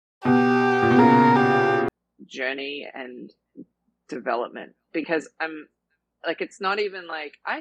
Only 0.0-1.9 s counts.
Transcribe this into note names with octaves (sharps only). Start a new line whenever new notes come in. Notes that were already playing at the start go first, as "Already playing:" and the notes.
B2 G4
A#2
B2
C#3 A#4
G4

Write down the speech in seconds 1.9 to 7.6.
journey and development. Because I'm like, it's not even like I